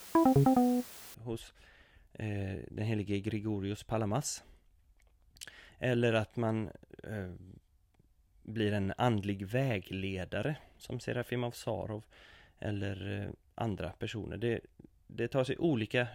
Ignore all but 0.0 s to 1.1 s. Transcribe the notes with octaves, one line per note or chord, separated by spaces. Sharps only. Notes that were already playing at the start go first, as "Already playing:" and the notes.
E4
C4
C#3
C4
B3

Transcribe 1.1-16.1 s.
hos eh, den helige Gregorius Palamas. Eller att man eh, blir en andlig vägledare som Serafim av Sarov eller eh, andra personer. Det, det tar sig olika